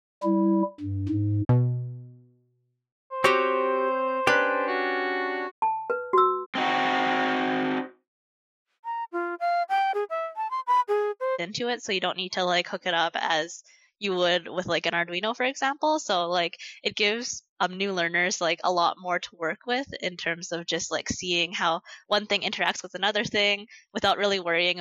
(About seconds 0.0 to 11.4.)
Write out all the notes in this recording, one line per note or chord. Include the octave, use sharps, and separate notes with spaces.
G3 E4
G2
G#2
B2
C5
C4 F#4 G4 C#5
C#4 D4 G4 B4
F#4
A5
B4
F#4 E6
C4 D#4 F#4
A#5
F4
F5
G5
G#4
E5
A5
C6
B5
G#4
C5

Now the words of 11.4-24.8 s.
into it, so you don't need to like hook it up as you would with like an Arduino, for example. So like it gives um, new learners like a lot more to work with in terms of just like seeing how one thing interacts with another thing without really worrying